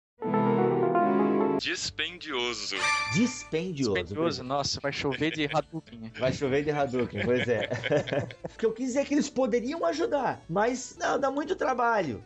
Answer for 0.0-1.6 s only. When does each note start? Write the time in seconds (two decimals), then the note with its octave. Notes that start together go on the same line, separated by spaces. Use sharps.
0.21 C3 E3 G#3 B3 A4
0.34 A4
0.47 A#4
0.58 F#4
0.71 G4
0.83 F4
0.95 D#3 G#3 C#4 E4 F4
1.07 F#4
1.19 G#4
1.41 A4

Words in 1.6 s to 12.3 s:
dispendioso. Dispendioso. Dispendioso, nossa, vai chover de Hadouken. Vai chover de Hadouken, pois é. o que eu quis dizer é que eles poderiam ajudar, mas não, dá muito trabalho,